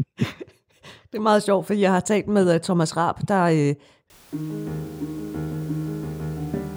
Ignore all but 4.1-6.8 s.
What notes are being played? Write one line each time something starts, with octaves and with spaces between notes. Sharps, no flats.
D#3
G#3
D#2
D#2
D#3
G#3
D#2
D#2
D#3
G#3
D#2
D#2
D3
G3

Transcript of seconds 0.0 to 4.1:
Det er meget sjovt, for jeg har talt med uh, Thomas Raab, der, uh,